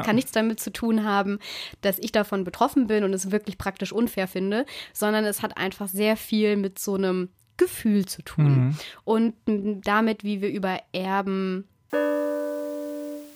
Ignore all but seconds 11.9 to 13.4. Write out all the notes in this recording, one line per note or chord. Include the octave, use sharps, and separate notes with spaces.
D4 B4 D5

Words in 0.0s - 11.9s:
kann nichts damit zu tun haben, dass ich davon betroffen bin und es wirklich praktisch unfair finde, sondern es hat einfach sehr viel mit so einem Gefühl zu tun. Mhm. Und damit, wie wir über Erben